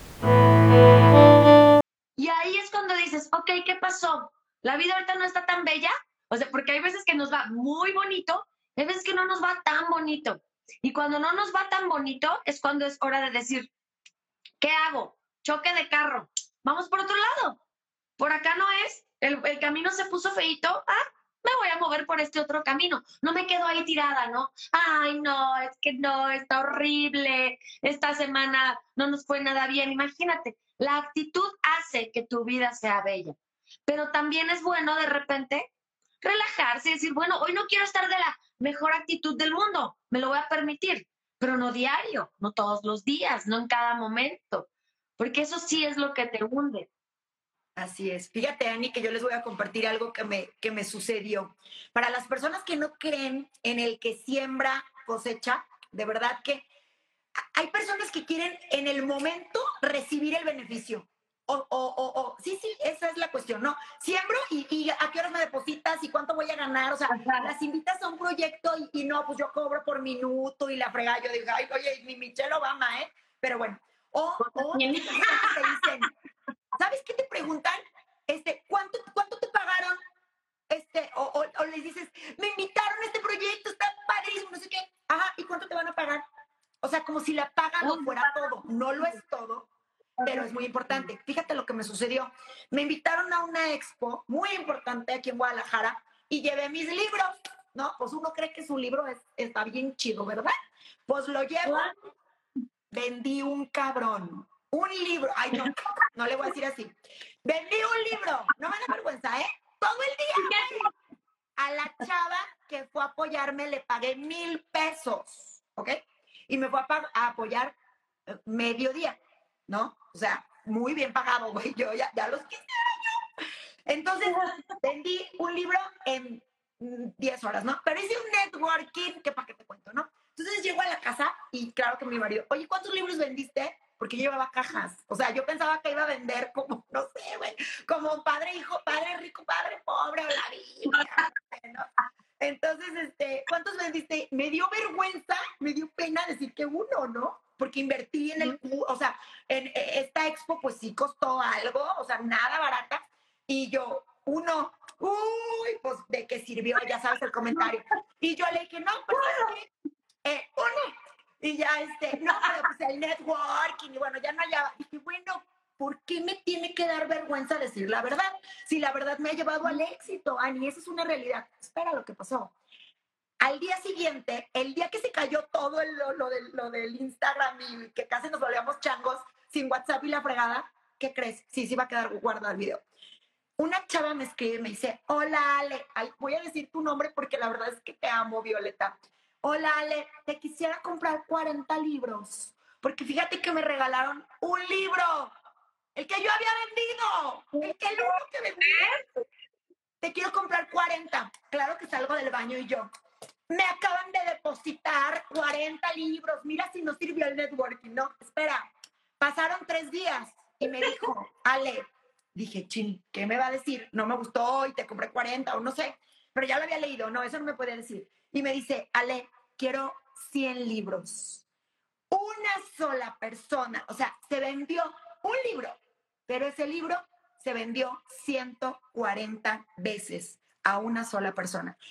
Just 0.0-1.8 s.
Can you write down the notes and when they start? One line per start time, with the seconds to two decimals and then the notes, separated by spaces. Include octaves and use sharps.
0.23 A2 E3 B3
0.68 B3
1.14 D4
1.45 D4